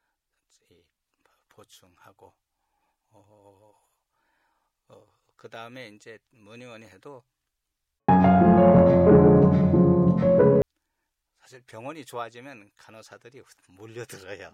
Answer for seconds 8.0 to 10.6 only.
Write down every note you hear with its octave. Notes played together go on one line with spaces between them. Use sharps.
F#2 G#5
F5
F3 A3
C#5
F2 C#5
D3 F3 G#3
F#2
C#3 F3
F1
C#5
C#3 G#3 B4